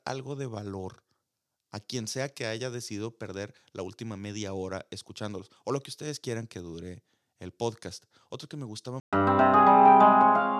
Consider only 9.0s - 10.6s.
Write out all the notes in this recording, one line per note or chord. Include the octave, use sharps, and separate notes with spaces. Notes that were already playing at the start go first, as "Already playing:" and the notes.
G2
C4
C3
G#4
G3
G5
G#3
C#5
F5